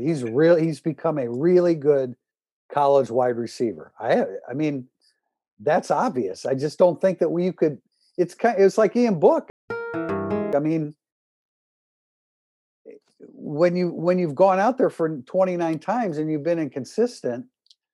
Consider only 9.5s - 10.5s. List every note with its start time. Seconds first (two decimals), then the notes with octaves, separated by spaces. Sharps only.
9.70 A#4
9.94 E3
10.09 G2
10.30 G#3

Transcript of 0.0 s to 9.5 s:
He's real. He's become a really good college wide receiver. I, I mean, that's obvious. I just don't think that we could. It's kind. It's like Ian Book.